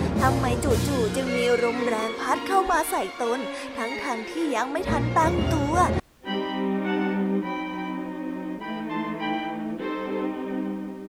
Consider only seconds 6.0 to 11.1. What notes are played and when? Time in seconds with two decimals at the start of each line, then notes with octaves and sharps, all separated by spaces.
6.25 G3 C4 D#4 G5 B5
6.84 F#5 A5
7.43 F#3 C4 D#4 G5 B5
8.60 E3 A3 D#4 G5 B5
8.90 A5 C6
9.19 G5 B5
9.78 G3 C4 D#4 A4 C5